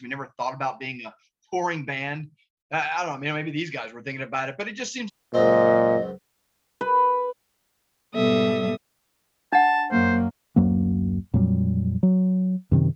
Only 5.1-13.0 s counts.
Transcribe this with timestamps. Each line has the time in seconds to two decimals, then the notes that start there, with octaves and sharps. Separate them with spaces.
5.34 C#2 F#2 A#2 C4 D#5
6.81 B4
8.14 G#2 B2 G3 A4 E5 D#6
9.53 D4 F#5 A5
9.91 F#2 A#3 C5
10.56 D1 F#2 F#3 A#3
11.34 F2 A#2 F#3 G3
12.03 F#3
12.71 F#2 C3 D#3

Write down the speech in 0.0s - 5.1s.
We never thought about being a touring band. I, I don't know, maybe these guys were thinking about it, but it just seems